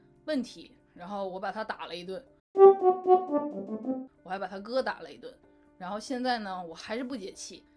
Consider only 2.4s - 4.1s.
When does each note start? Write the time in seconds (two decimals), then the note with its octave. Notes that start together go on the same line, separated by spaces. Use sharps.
2.57 G4
2.82 F#4
3.06 F#4
3.30 D4
3.53 G3
3.69 A3
3.86 C4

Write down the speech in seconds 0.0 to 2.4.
问题，然后我把他打了一顿，